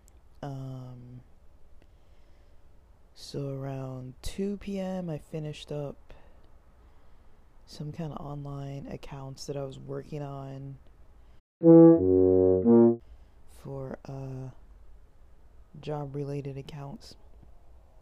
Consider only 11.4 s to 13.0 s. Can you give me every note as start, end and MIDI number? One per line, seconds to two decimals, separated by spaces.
11.64 11.92 52
11.99 12.58 42
12.64 12.87 46